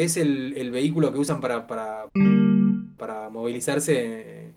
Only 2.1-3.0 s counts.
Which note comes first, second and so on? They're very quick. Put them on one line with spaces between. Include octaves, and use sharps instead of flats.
G3 D3 A#3